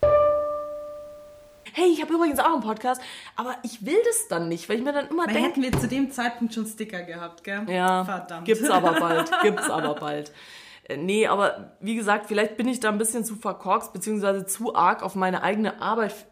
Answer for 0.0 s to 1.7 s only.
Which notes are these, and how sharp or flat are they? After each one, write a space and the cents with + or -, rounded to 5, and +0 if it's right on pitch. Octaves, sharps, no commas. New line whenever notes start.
D5 +15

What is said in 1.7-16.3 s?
Hey, ich habe übrigens auch einen Podcast. Aber ich will das dann nicht, weil ich mir dann immer denke. hätten wir zu dem Zeitpunkt schon Sticker gehabt, gell? Ja. Verdammt. Gibt's aber bald. Gibt's aber bald. Äh, nee, aber wie gesagt, vielleicht bin ich da ein bisschen zu verkorkst, beziehungsweise zu arg auf meine eigene Arbeit